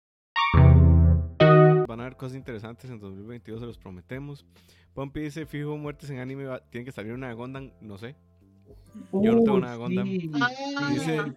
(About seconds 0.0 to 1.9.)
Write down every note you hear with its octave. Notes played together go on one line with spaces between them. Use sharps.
A#5 C#6 D6
E2 C3
D#3 F#4 D#5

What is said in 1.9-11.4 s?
Van a haber cosas interesantes en 2022, se los prometemos. Pompi dice, fijo, muertes en anime, tiene que salir una de Gondam, no sé. Yo no tengo una de Gondam. Ah,